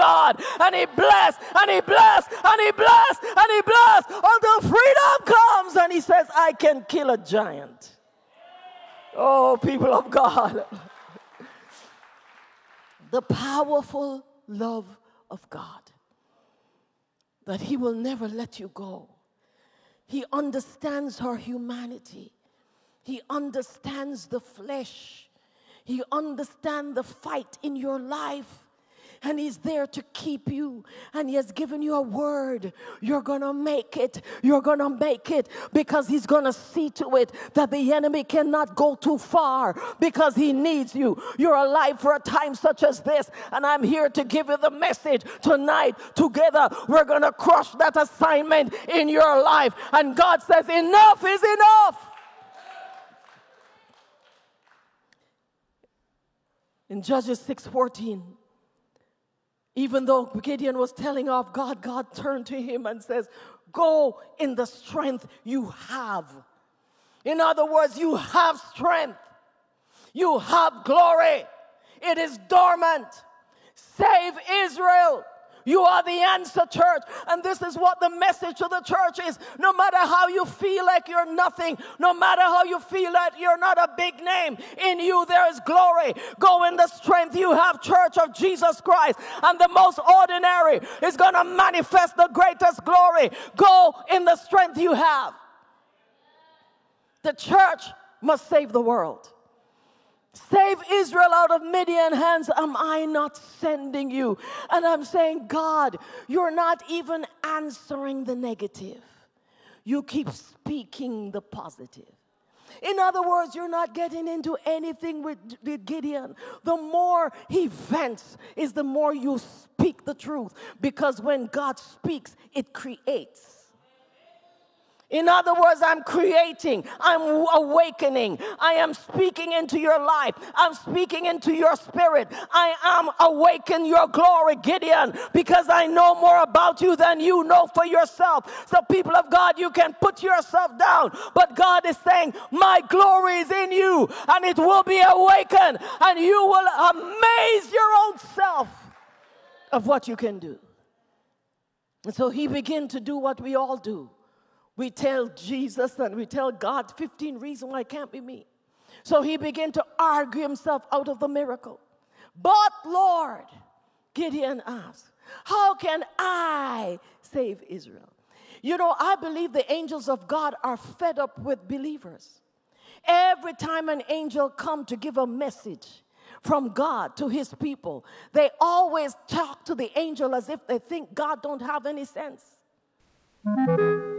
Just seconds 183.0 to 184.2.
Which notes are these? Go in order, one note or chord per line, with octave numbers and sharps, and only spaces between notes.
G#3
C4
E3
G#4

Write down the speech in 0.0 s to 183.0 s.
God. And he blessed, and he blessed, and he blessed, and he blessed until freedom comes, and he says, I can kill a giant. Oh, people of God. the powerful love of God that He will never let you go. He understands our humanity, He understands the flesh, He understands the fight in your life and He's there to keep you. And He has given you a word. You're gonna make it. You're gonna make it because He's gonna see to it that the enemy cannot go too far because He needs you. You're alive for a time such as this, and I'm here to give you the message tonight. Together, we're gonna crush that assignment in your life. And God says, Enough is enough. In Judges 6:14 even though Gideon was telling off God, God turned to him and says, Go in the strength you have. In other words, you have strength, you have glory. It is dormant. Save Israel. You are the answer, church. And this is what the message of the church is. No matter how you feel like you're nothing, no matter how you feel that you're not a big name, in you there is glory. Go in the strength you have, church of Jesus Christ. And the most ordinary is going to manifest the greatest glory. Go in the strength you have. The church must save the world. Save Israel out of Midian hands. Am I not sending you? And I'm saying, God, you're not even answering the negative. You keep speaking the positive. In other words, you're not getting into anything with, with Gideon. The more he vents, is the more you speak the truth. Because when God speaks, it creates. In other words, I'm creating, I'm awakening, I am speaking into your life, I'm speaking into your spirit. I am awakening your glory, Gideon, because I know more about you than you know for yourself. So, people of God, you can put yourself down, but God is saying, My glory is in you, and it will be awakened, and you will amaze your own self of what you can do. And so he began to do what we all do we tell Jesus and we tell God 15 reasons why it can't be me. So he began to argue himself out of the miracle. But Lord, Gideon asked, How can I save Israel? You know, I believe the angels of God are fed up with believers. Every time an angel come to give a message from God to his people, they always talk to the angel as if they think God don't have any sense.